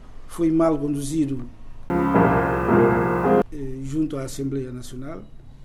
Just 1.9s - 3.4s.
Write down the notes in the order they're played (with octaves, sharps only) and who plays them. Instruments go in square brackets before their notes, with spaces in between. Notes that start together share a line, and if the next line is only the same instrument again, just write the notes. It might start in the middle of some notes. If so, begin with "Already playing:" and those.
Already playing: [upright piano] C#2 C#3 F3
C2 A#2 F3 A#3
C2 A#2 F3 A#3
G#3 C4 F4 G#4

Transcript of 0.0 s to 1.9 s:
foi mal conduzido